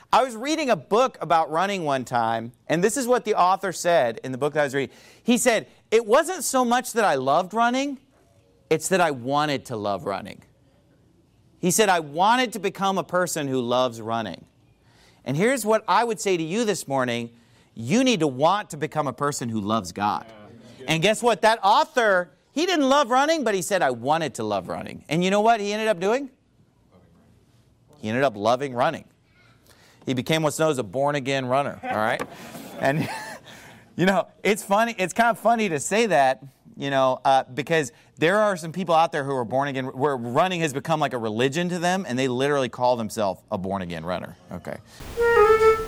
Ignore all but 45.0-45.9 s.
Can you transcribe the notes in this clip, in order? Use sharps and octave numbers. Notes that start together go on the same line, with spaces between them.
A#4
G#4
A4
A4